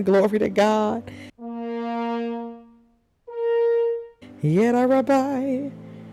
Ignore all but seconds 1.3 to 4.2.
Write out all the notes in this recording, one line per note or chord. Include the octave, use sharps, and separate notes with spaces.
A#3
A#4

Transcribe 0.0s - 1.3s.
Glory to God.